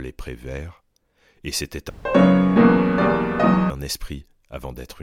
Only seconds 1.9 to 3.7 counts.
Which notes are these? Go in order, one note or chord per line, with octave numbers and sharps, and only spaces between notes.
C5
F#2 C#3 F#3 B3 C#5
E2 B2 F#3 A#3 C#4
E2 B2 G3 A#3 D5
E2 B2 F#3 D#5